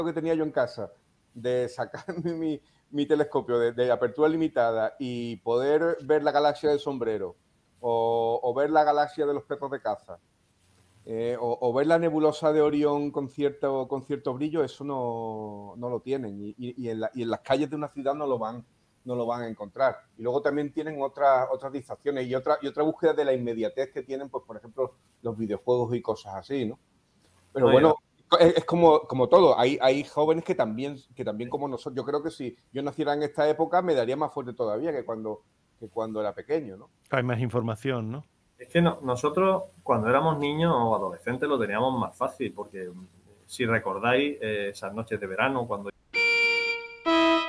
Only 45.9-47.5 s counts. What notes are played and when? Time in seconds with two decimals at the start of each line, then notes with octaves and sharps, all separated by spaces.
46.15 A#4 D7
47.07 E4 D#5 E5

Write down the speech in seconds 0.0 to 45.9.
que tenía yo en casa, de sacar mi, telescopio de, apertura limitada y poder ver la galaxia del sombrero o, ver la galaxia de los perros de caza, eh, o, ver la nebulosa de Orión con cierto, con cierto brillo, eso no, lo tienen. Y, en las calles de una ciudad no lo van, no lo van a encontrar. Y luego también tienen otras otras distracciones y otra, y otra búsqueda de la inmediatez que tienen, pues, por ejemplo, los videojuegos y cosas así, ¿no? Pero bueno, es, como, como todo. Hay, hay jóvenes que también, que también como nosotros, yo creo que si yo naciera en esta época me daría más fuerte todavía que cuando cuando era pequeño, ¿no? Hay más información, ¿no? Es que nosotros cuando éramos niños o adolescentes lo teníamos más fácil, porque si recordáis eh, esas noches de verano, cuando